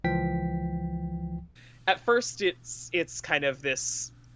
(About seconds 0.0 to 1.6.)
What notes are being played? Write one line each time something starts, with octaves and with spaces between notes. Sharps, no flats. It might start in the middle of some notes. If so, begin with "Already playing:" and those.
C#2 E3 F3 G5 B6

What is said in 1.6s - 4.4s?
at first it's it's kind of this